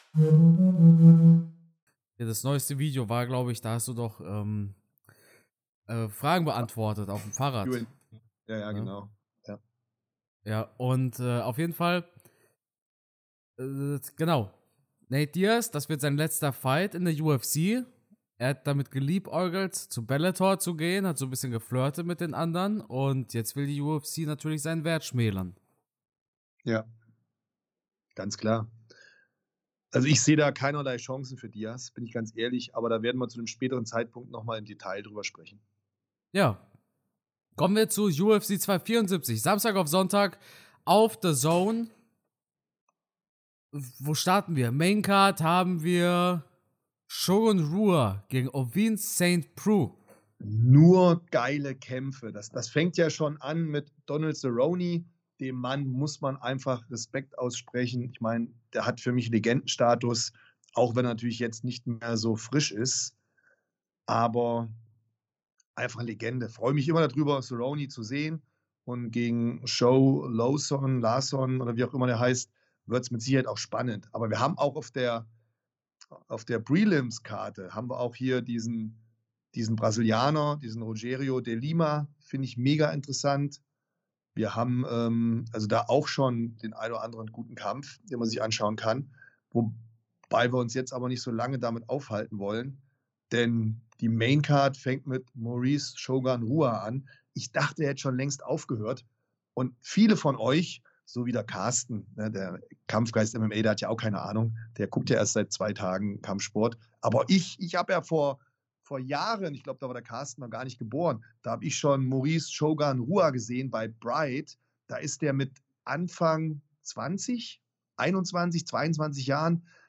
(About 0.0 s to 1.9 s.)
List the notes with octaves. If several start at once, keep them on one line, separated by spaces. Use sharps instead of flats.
D#3
E3
F#3
E3
E3
E3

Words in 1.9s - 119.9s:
Ja, das neueste Video war, glaube ich, da hast du doch ähm, äh, Fragen beantwortet auf dem Fahrrad. Ja, ja, genau. Ja, und äh, auf jeden Fall, äh, genau. Nate Diaz, das wird sein letzter Fight in der UFC. Er hat damit geliebäugelt, zu Bellator zu gehen, hat so ein bisschen geflirtet mit den anderen und jetzt will die UFC natürlich seinen Wert schmälern. Ja, ganz klar. Also ich sehe da keinerlei Chancen für Diaz, bin ich ganz ehrlich, aber da werden wir zu einem späteren Zeitpunkt nochmal im Detail drüber sprechen. Ja, Kommen wir zu UFC 274. Samstag auf Sonntag auf The Zone. Wo starten wir? Main Card haben wir Shogun Rua gegen Ovin St. Prue. Nur geile Kämpfe. Das, das fängt ja schon an mit Donald Cerrone. Dem Mann muss man einfach Respekt aussprechen. Ich meine, der hat für mich Legendenstatus, auch wenn er natürlich jetzt nicht mehr so frisch ist. Aber einfach Legende. Freue mich immer darüber, Cerrone zu sehen. Und gegen Show Lawson, Larson oder wie auch immer der heißt, wird es mit Sicherheit auch spannend. Aber wir haben auch auf der, auf der Prelims-Karte, haben wir auch hier diesen, diesen Brasilianer, diesen Rogerio de Lima, finde ich mega interessant. Wir haben ähm, also da auch schon den einen oder anderen guten Kampf, den man sich anschauen kann. Wobei wir uns jetzt aber nicht so lange damit aufhalten wollen. Denn die Maincard fängt mit Maurice Shogun Rua an. Ich dachte, er hätte schon längst aufgehört. Und viele von euch, so wie der Carsten, ne, der Kampfgeist MMA, der hat ja auch keine Ahnung. Der guckt ja erst seit zwei Tagen Kampfsport. Aber ich, ich habe ja vor, vor Jahren, ich glaube, da war der Carsten noch gar nicht geboren, da habe ich schon Maurice Shogun Rua gesehen bei Bright. Da ist der mit Anfang 20, 21, 22 Jahren